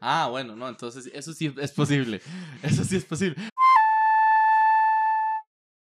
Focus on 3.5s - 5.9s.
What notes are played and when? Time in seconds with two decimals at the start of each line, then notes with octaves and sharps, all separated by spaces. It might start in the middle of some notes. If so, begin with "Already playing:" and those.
3.59 C6
3.76 A5